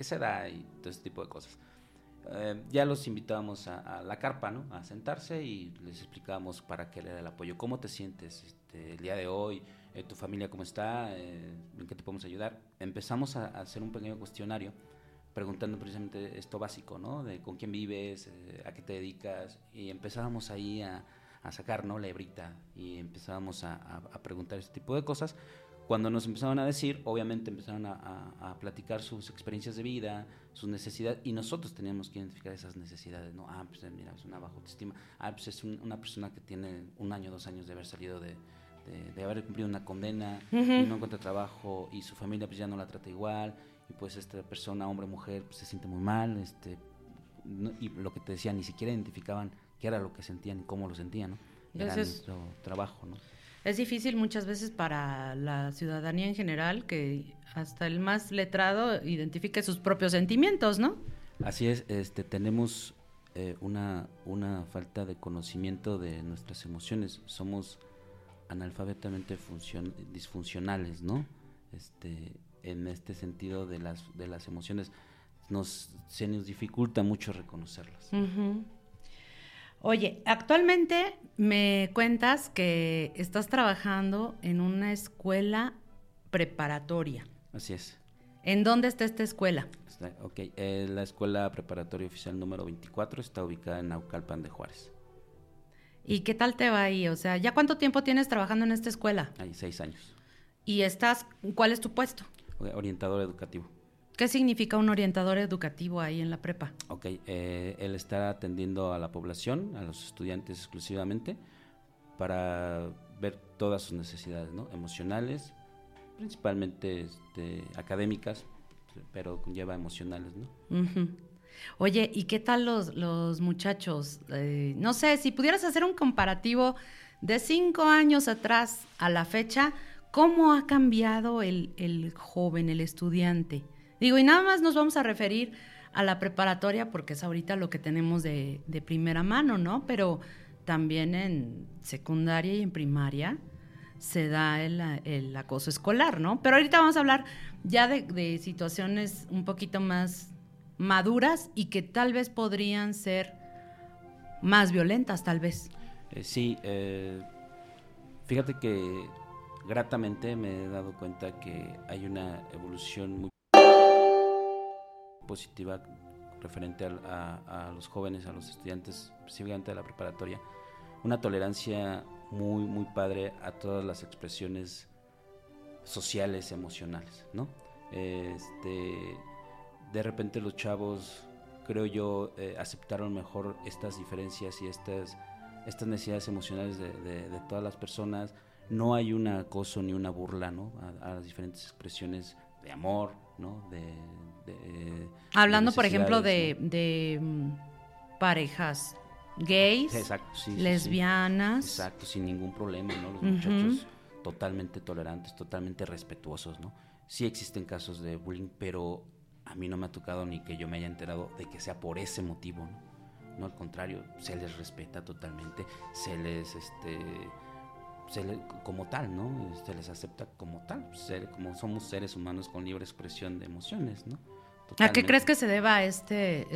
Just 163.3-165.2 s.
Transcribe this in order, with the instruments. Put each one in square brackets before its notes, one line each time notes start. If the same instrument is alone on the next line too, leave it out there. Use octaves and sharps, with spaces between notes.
[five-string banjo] G4 D5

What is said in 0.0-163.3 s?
se da? Y todo ese tipo de cosas. Eh, ya los invitábamos a, la carpa, ¿no? A sentarse y les explicábamos para qué era el apoyo. ¿Cómo te sientes este, el día de hoy? Eh, ¿Tu familia cómo está? Eh, ¿En qué te podemos ayudar? Empezamos a, hacer un pequeño cuestionario preguntando precisamente esto básico, ¿no? De con quién vives, a qué te dedicas. Y empezábamos ahí a, sacar, ¿no? La hebrita y empezábamos a, a preguntar este tipo de cosas cuando nos empezaron a decir, obviamente empezaron a, platicar sus experiencias de vida, sus necesidades, y nosotros teníamos que identificar esas necesididades, ¿no? Ah, pues mira, es una baja autoestima, ah, pues es una persona que tiene un año, dos años de haber salido de, de, haber cumplido una condena, y no encuentra trabajo, y su familia pues ya no la trata igual, y pues esta persona, hombre o mujer, pues, se siente muy mal, este, y lo que te decía, ni siquiera identificaban qué era lo que sentían y cómo lo sentían, ¿no? Era nuestro trabajo, ¿no? Es difícil muchas veces para la ciudadanía en general que hasta el más letrado identifique sus propios sentimientos, ¿no? Así es, este, tenemos eh, una, una falta de conocimiento de nuestras emociones, somos analfabetamente disfuncionales, ¿no? Este, en este sentido de las, de las emociones, nos, se nos dificulta mucho reconocerlas. Oye, actualmente me cuentas que estás trabajando en una escuela preparatoria. Así es. ¿En dónde está esta escuela? ok, eh, la escuela preparatoria oficial número 24 está ubicada en Naucalpan de Juárez. ¿Y qué tal te va ahí? O sea, ¿ya cuánto tiempo tienes trabajando en esta escuela? Hay seis años. ¿Y estás, cuál es tu puesto? Orientador educativo. ¿Qué significa un orientador educativo ahí en la prepa? Ok, eh, él está atendiendo a la población, a los estudiantes exclusivamente, para ver todas sus necesidades, ¿no? Emocionales, principalmente este, académicas, pero conlleva emocionales, ¿no? Oye, ¿y qué tal los, los muchachos? Eh, no sé, si pudieras hacer un comparativo de cinco años atrás a la fecha, ¿cómo ha cambiado el, el joven, el estudiante? Digo, y nada más nos vamos a referir a la preparatoria porque es ahorita lo que tenemos de, primera mano, ¿no? Pero también en secundaria y en primaria se da el, acoso escolar, ¿no? Pero ahorita vamos a hablar ya de, situaciones un poquito más maduras y que tal vez podrían ser más violentas, tal vez. Eh, sí, eh, fíjate que gratamente me he dado cuenta que hay una evolución muy